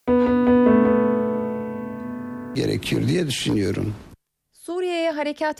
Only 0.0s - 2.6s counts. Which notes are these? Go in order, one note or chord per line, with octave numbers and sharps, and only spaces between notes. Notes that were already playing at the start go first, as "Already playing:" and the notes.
B3
B3
B3
A3
B3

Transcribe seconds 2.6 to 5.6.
gerekiyor diye düşünüyorum. Suriye'ye harekat